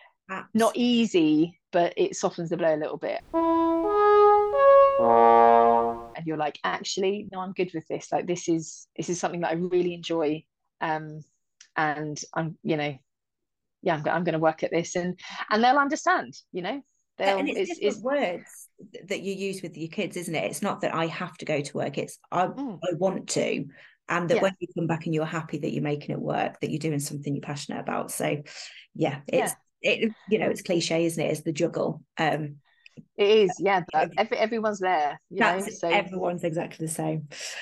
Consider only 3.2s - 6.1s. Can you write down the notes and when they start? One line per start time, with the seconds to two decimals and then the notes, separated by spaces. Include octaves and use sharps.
3.34 E4
3.85 G#4
4.54 C#5
5.00 A#2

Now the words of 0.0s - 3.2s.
Absolutely. not easy, but it softens the blow a little bit.